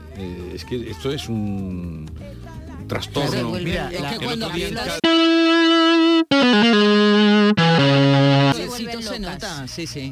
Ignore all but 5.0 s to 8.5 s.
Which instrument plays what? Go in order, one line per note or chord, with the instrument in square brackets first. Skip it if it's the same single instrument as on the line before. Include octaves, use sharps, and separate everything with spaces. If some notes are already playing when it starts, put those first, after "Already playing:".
[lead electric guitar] E4
C#4
B3
G#3
A#3
G#3
E3
C#3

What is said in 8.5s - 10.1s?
se nota. Sí, sí.